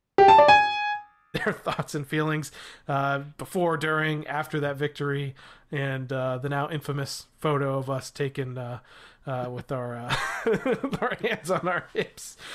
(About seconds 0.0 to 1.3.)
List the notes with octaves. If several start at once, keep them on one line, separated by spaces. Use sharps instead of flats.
G4
A5
D5
G#5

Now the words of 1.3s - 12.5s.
their thoughts and feelings uh, before, during, after that victory, and uh, the now infamous photo of us taken uh, uh, with our our hands on our hips,